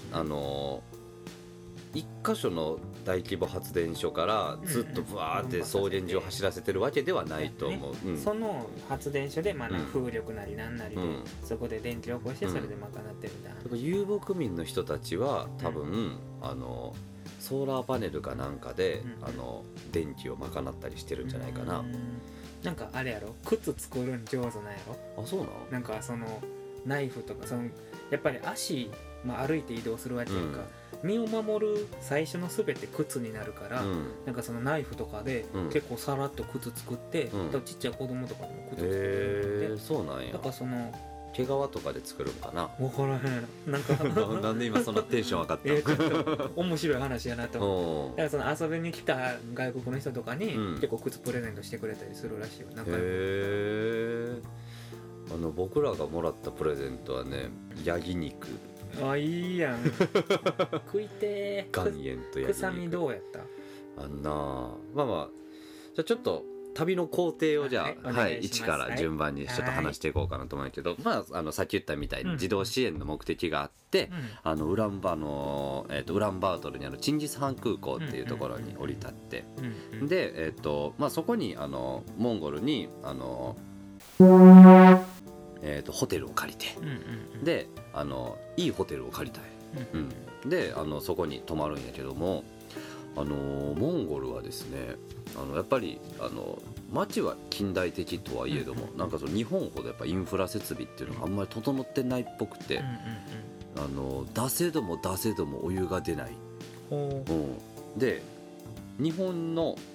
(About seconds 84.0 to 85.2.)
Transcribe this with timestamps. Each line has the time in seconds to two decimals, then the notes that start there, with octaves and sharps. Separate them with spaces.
84.20 F#3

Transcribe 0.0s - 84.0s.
あの一箇所の大規模発電所からずっとブワーって草原上を走らせてるわけではないと思う、うん。その発電所でまあなんかうん。風力なりなんなりで、うん。そこで電気を起こしてそれで賄ってるんだ、だから遊牧民の人たちは多分、あのソーラーパネルかなんかで、うん。あの電気を賄ったりしてるんじゃないかな、うん。なんかあれやろ？靴作るん上手なんやろ？あそうなの？なんかそのナイフとかそのやっぱり足、まあ、歩いて移動するわけやんか、身を守る最初の全て靴になるから、うん。なんかそのナイフとかでうん。結構さらっと靴作って、うん。ちっちゃい子供とかにも靴作って。へそうなんや。だからその毛皮とかで作るんかな？分からへん。なんかなんで今そんなテンション上がったえちょっと面白い話やなと思う。うんだからその遊びに来た外国の人とかにうん。結構靴プレゼントしてくれたりするらしいよ。なんかへえあの僕らがもらったプレゼントはねヤギ肉あいいやん。食いて岩ー塩とヤギ臭み肉どうやった？あんな。あまあまあ。じゃあちょっと旅の工程をじゃはいあ、はいお願いから順番にちょっと話していこうかなと思うけど、まああのさっき言ったみたいにうん。自動支援の目的があって、あのウランバの、えー、とウランバートルにあるチンギスハン空港っていうところに降り立って、うん。うん。で、えーとまあ、そこにあのモンゴルにあの、